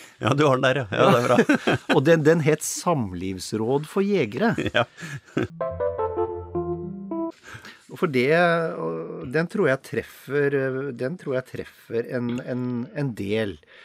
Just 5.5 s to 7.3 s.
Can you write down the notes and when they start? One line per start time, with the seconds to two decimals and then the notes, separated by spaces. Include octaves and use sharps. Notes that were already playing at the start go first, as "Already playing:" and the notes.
Already playing: E3
5.61 C5 E5
5.71 F2
5.80 B4 D5
5.98 F2 A4 C5
6.17 F4 A4
6.27 F2
6.55 E3 F4
6.83 G3
7.11 E4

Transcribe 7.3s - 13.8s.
For det Den tror jeg treffer, den tror jeg treffer en, en, en del.